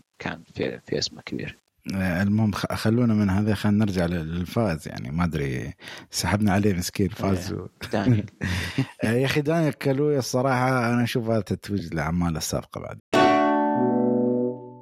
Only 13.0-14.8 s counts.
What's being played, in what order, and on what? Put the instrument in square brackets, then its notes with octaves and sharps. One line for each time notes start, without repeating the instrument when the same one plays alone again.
[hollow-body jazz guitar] A3 F#4 [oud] D4
[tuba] B2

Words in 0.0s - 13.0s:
كان في في أسماء كبير المهم خلونا من هذا خلينا نرجع للفائز يعني ما أدري سحبنا عليه مسكين فاز. و... يا أخي دانيال كالويا الصراحة أنا أشوف هذا تتويج لاعماله السابقة بعد.